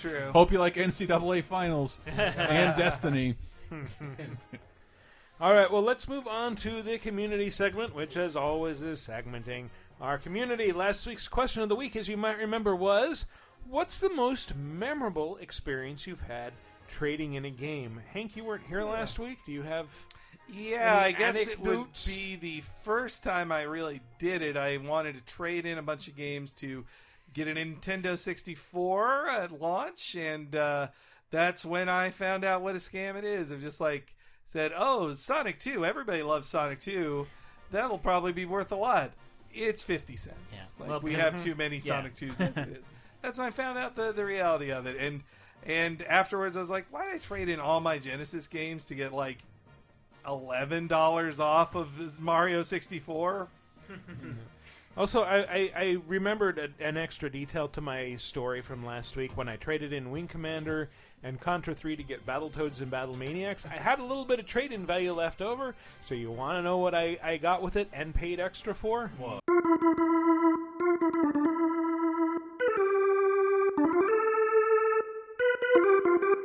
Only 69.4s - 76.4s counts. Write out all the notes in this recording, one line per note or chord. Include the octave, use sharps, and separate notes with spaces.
F4
E4
E4
E4
F4
E4
E4
D4
D4
E4
B4
A4
G4
D4
E4
F4
G4
A4
B4
B4
F4
G4
F4
G4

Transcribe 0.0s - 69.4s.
true. Hope you like NCAA finals and Destiny. All right, well, let's move on to the community segment, which, as always, is segmenting our community. Last week's question of the week, as you might remember, was What's the most memorable experience you've had trading in a game? Hank, you weren't here last week. Do you have. Yeah, I guess it would be the first time I really did it. I wanted to trade in a bunch of games to get a Nintendo 64 at launch, and uh, that's when I found out what a scam it is. Of just like said, "Oh, Sonic 2. Everybody loves Sonic 2. That'll probably be worth a lot. It's 50 cents. Like Well, we have too many Yeah. Sonic 2s as it is." That's when I found out the the reality of it, and and afterwards I was like, "Why did I trade in all my Genesis games to get like?" eleven dollars off of this Mario sixty four. Also, I, I, I remembered a, an extra detail to my story from last week when I traded in Wing Commander and Contra 3 to get Battletoads and Battle Maniacs. I had a little bit of trade in value left over, so you want to know what I, I got with it and paid extra for?